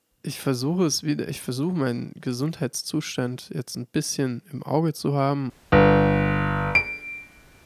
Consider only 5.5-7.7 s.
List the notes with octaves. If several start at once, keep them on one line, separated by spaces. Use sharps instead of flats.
G1
D7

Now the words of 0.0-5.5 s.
ich versuche es wieder, ich versuche meinen Gesundheitszustand jetzt ein bisschen im Auge zu haben